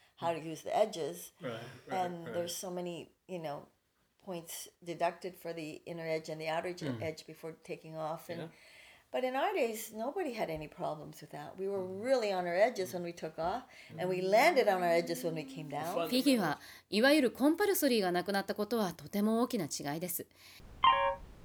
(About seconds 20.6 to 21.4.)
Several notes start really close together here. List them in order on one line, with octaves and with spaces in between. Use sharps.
C6 A#5 G5 C#5